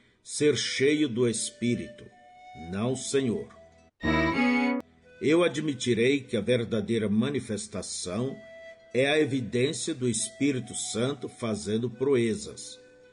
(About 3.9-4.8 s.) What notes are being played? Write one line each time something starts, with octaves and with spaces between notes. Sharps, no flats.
D#2 E4 A#6
B3 C#4 G#4 C#7